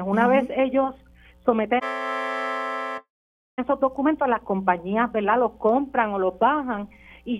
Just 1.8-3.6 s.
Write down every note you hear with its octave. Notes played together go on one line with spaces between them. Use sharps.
C4 A4 C#5 E5 C6 D6